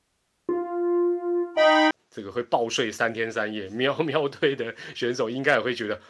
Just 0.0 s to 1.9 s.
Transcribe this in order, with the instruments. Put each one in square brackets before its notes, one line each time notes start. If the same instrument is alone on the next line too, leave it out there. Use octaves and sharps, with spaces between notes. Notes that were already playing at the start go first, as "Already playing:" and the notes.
[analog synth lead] F4
[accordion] D#4 G5 B5 [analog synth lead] D#5